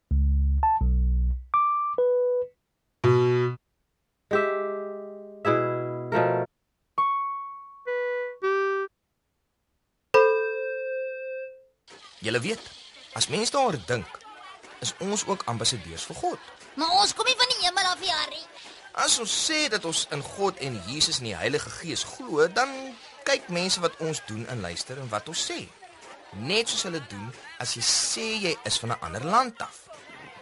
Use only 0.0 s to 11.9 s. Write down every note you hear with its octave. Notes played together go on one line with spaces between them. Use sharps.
C#2
A5
B1
D6
B4
B2
G#3 G4 E5
B2 E4 G#4 E5
B2 F3 A3 A#4
C#6
B4
G4
A4 C5 B5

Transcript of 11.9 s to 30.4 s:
Jy weet, as mense daaroor dink, is ons ook ambassadeurs vir God. Maar ons kom nie van die hemel af, Harry. As ons sê dat ons in God en Jesus en die Heilige Gees glo, dan kyk mense wat ons doen en luister en wat ons sê. Net soos hulle doen as jy sê jy is van 'n ander land af.